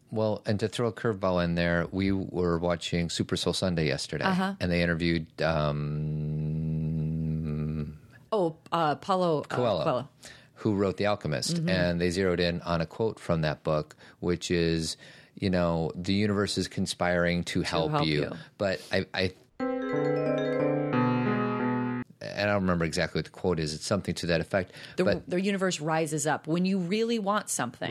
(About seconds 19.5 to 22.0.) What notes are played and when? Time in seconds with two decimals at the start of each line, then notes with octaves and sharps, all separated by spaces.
19.60 C4 B4
19.82 G#4
19.89 B4
19.93 D3 G#4
20.05 B4
20.16 D#5
20.26 C4 D5
20.38 G#4
20.45 B4
20.53 C5
20.59 D3 D5
20.93 B2
21.26 G#3
21.60 B2